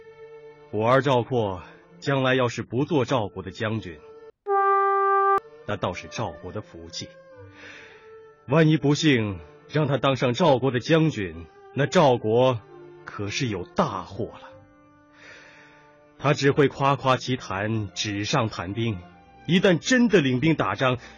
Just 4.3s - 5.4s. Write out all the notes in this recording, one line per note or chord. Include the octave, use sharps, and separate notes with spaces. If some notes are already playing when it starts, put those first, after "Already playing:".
G4